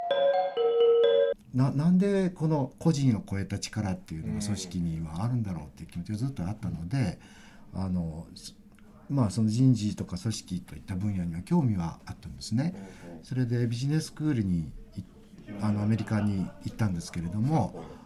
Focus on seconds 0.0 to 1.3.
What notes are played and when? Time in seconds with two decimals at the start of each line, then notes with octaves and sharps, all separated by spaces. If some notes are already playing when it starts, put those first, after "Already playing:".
Already playing: F5
0.11 C#5
0.34 F#5
0.57 A#4
0.80 A#4
1.04 C#5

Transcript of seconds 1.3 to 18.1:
ななんでこの個人を超えた力っていうのが組織にはあるんだろうっていう気持ちがずっとあったのであのすまあその人事とか組織といった分野には興味はあったんですね。それでビジネススクールにいあのアメリカに行ったんですけれども